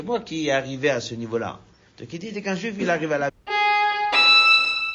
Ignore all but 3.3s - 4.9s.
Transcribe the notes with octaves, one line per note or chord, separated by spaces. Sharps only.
G#4
E6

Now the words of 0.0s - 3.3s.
moi qui est arrivé à ce niveau-là. Donc il dit qu'un juif, il arrive à la